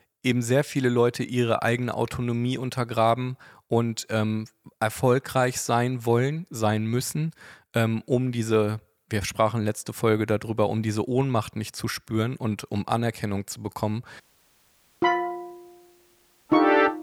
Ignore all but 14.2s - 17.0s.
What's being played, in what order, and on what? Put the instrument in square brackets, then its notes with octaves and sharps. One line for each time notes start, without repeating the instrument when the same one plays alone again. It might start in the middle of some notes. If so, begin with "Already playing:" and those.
[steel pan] F4 B5
[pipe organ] D4 G4 A4 [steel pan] D#4 F4 C#6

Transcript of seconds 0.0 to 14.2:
eben sehr viele Leute ihre eigene Autonomie untergraben und ähm, erfolgreich sein wollen, sein müssen, ähm, um diese, wir sprachen letzte Folge darüber, um diese Ohnmacht nicht zu spüren und um Anerkennung zu bekommen